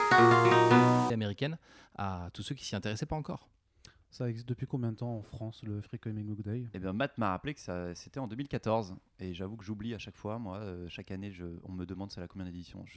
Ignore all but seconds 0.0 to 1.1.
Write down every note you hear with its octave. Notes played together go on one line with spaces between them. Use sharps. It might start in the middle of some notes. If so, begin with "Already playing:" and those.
Already playing: G#4 A#4
F#4
A#2
F4
F#3
D#4
B2 B3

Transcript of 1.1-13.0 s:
américaine à tous ceux qui s'y intéressaient pas encore. Ça existe depuis combien de temps en France, le Free Comic Book Day? Eh bien, Matt m'a rappelé que c'était en 2014. Et j'avoue que j'oublie à chaque fois. Moi, euh, chaque année, je, on me demande c'est la combien d'édition.